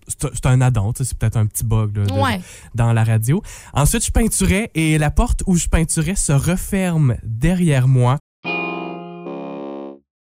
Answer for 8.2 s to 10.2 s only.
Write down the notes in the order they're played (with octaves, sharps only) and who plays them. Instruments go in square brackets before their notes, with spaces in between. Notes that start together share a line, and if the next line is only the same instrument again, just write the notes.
[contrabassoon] C2 [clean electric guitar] F3 F4 G#4
[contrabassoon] C#2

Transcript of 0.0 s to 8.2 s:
c'est un addon, c'est peut-être un petit bug là, de- Ouais. dans la radio. Ensuite, je peinturais et la porte où je peinturais se referme derrière moi.